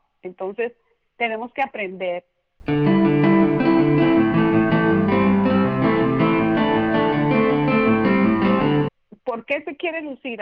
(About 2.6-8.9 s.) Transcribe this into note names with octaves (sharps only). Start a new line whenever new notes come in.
D3
G3 E4
D3
G3 E4
D3
C4
E4
D3
C4 E4
A2
E3 A3
A2
E3 A3
G2
G3 C4
G2
G3 C4
C3
E3 A3 C4
C3
E3 A3 C4
A2
E3 A3 D4
A2
E3 A3 D4
D3
A3 C4
D3
A3 C4
A2
G3 C4
A2
G3 C4
D3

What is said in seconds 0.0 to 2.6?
Entonces, tenemos que aprender